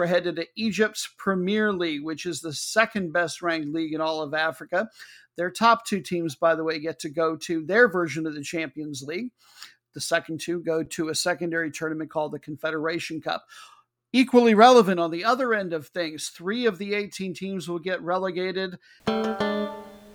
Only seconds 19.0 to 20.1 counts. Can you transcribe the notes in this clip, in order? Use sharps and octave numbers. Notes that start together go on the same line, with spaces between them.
G3 A3
G3
G#3 D4